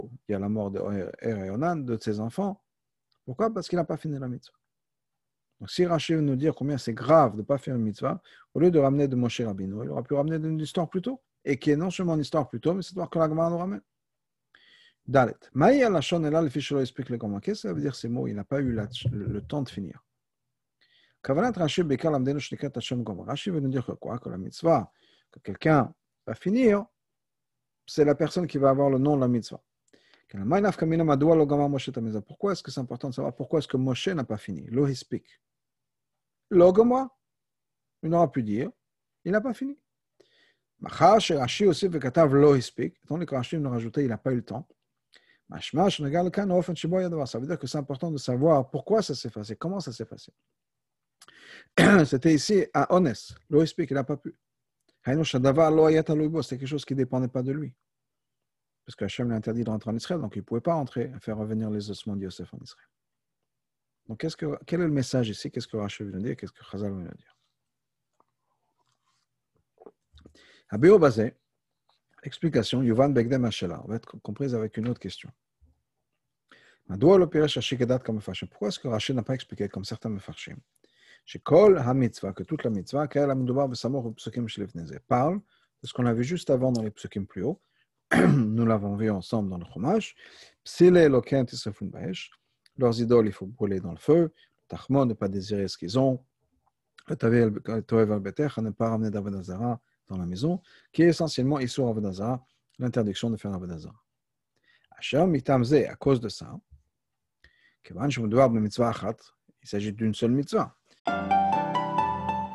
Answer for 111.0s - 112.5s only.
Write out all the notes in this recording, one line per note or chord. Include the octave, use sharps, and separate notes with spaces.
F2 C3 G3 D4 F5
G5
C3 E3 G3 D4 A5
B5
F2 C3 G3 A5
A5